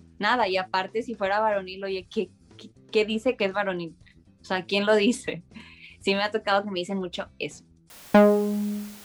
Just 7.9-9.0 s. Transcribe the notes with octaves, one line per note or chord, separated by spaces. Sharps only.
G#3